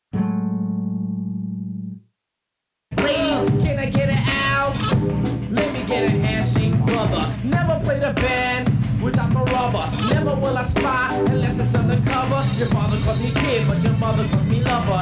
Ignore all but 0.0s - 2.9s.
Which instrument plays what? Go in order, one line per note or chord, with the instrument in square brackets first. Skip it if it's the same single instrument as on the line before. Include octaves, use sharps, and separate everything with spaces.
[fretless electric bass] A2 F#3 G#3 A3